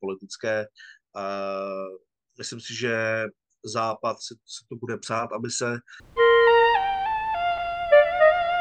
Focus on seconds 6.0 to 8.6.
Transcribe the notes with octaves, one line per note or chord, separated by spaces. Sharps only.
A#4 C6
A#5
G5
A5
F5
F5
D5
D#5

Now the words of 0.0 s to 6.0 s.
politické. Myslím si, že Západ se, se to bude psát, aby se,